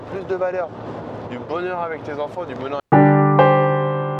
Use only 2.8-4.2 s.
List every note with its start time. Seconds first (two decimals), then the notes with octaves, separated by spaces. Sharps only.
2.92 D3 G3 D4 G4
3.39 G4 C5